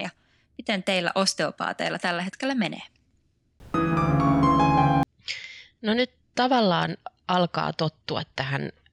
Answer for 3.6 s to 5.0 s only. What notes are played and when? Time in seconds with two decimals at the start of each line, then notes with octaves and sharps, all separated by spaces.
3.74 E3 D#6
3.91 D2
3.97 D6
4.08 C#3
4.20 C#6
4.26 D2
4.43 E3 C6
4.60 D2 G#5
4.77 C#3 G5